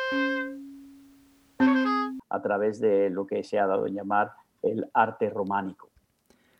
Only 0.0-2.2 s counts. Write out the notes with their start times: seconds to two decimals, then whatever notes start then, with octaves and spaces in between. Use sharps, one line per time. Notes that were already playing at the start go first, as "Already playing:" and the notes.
Already playing: C5
0.12 C#4
1.60 C4 C5
1.67 C#5
1.74 C5
1.85 G#4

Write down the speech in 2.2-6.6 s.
a través de lo que se ha dado a llamar el arte románico.